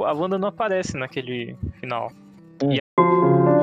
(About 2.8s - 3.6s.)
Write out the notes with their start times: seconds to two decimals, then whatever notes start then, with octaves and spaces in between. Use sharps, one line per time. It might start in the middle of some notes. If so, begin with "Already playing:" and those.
2.98 F3 F#4
3.22 C#3
3.46 D4